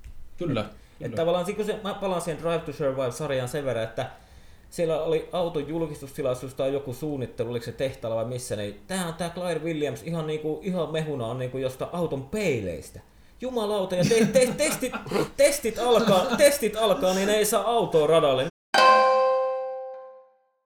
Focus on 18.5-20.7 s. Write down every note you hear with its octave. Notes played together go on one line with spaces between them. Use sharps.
C5 G5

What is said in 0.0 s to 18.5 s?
Kyllä. Että kyllä. tavallaan, kun se, mä palaan siihen Drive to Survive-sarjaan sen verran, että siellä oli auton julkistustilaisuus tai joku suunnittelu, oliko se tehtaalla vai missä, niin tämä on tämä Claire Williams ihan, niinku, ihan mehuna on niinku josta auton peileistä. Jumalauta, ja te, te, testit, testit, alkaa, testit alkaa, niin ei saa autoa radalle.